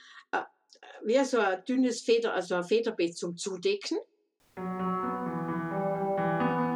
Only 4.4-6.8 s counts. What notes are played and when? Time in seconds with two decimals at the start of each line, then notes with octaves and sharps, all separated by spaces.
4.57 F#3
4.79 F#3
5.03 B3
5.26 E3
5.48 E3
5.71 G3
5.95 G3
6.17 E3
6.40 B3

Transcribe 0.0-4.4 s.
äh, wie so ein dünnes Feder, also ein Federbett zum Zudecken,